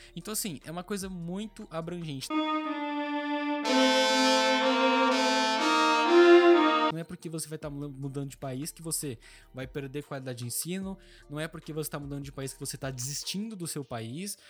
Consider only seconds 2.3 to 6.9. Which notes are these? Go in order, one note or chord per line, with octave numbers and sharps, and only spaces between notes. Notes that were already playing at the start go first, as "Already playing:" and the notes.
Already playing: D#4
D4
A3 C4
C4
A#3
A3
A#3 D#4
C4 F4
A#3 D#4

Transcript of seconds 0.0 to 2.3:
Então, assim, é uma coisa muito abrangente.